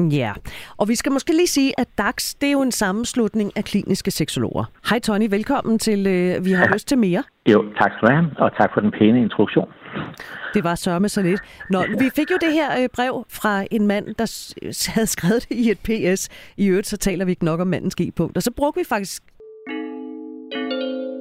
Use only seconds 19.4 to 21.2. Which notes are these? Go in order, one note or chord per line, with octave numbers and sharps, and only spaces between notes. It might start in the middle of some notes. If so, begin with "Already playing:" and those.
Already playing: A4
C4 D#4 A4
C4 D#4 A4 C#5
C5
C#5